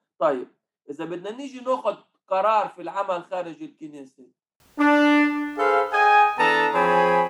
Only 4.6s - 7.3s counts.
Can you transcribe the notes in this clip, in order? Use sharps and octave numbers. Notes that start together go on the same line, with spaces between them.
D4
G#4 A4 B4 C5 F5
G#4 D#5 G5 G#5
E3 B3 D4 A4 A5 A#5
F3 C4 G#4 C#5 G#5 B5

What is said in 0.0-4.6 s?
طيب إذا بدنا نيجي ناخذ قرار في العمل خارج الكنيسة